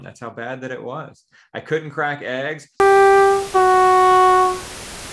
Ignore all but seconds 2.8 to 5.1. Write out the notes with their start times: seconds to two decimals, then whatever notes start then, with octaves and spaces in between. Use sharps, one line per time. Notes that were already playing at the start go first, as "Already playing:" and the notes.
Already playing: G4
3.56 F#4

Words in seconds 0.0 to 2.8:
That's how bad that it was. I couldn't crack eggs.